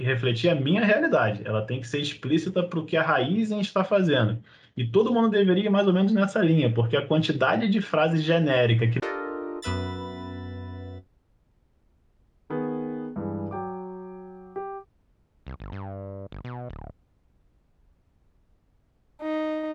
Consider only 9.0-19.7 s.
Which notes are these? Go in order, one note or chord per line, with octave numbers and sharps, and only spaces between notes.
D4 F4 G4 A4 A#4 D#5
F#2 B3 B4 E5 B5 A6
D#3 B3 G#4
G2 E3 G#3
F#3 G5 D6
G4
C2
G1
G2
G1
B2
D1
D#4